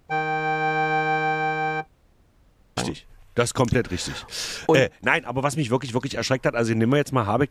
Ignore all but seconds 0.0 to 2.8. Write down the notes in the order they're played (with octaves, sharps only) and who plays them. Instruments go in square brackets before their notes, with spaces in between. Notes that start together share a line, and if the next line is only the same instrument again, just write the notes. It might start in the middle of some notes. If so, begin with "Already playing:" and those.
[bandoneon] D#3 G5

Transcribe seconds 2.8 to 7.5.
Das ist richtig. Das ist komplett richtig. Äh, nein, aber was mich wirklich, wirklich erschreckt hat, also nehmen wir jetzt mal Habeck,